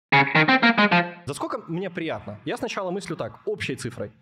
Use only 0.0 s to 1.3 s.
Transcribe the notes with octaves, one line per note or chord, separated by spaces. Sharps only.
C#3
D#3
C4
A#3
G#3
F3